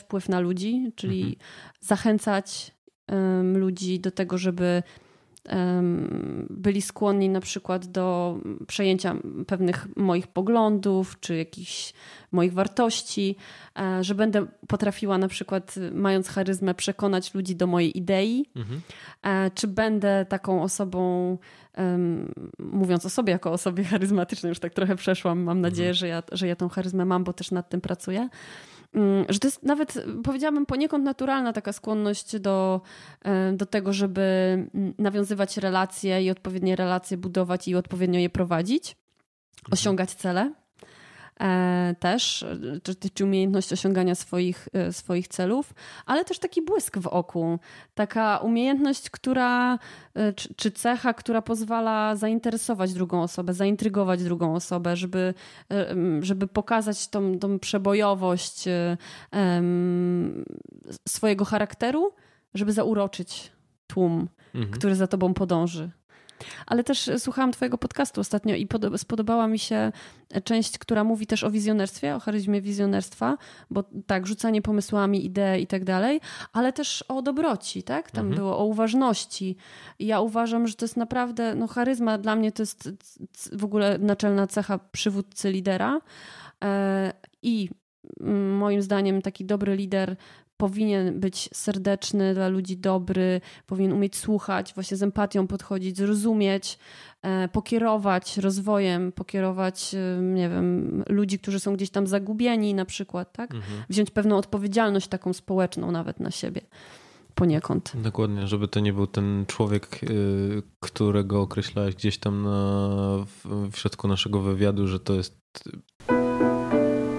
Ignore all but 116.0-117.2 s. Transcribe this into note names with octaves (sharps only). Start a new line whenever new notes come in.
B2 B3 E4 B4
B2 B3 E4 B4
B2 A3 D4 D5